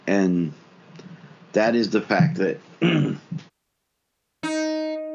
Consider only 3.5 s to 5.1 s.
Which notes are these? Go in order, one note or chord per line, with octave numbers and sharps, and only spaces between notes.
D#4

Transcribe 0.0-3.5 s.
and that is the fact that